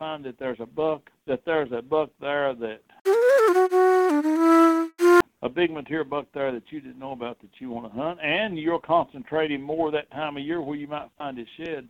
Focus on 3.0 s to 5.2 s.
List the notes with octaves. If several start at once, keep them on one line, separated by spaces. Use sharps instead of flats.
G4
A#4
B4
C#5
A4
F4
F#4
F#4
D4
D#4
E4
F4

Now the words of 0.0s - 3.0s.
find that there's a buck, that there's a buck there that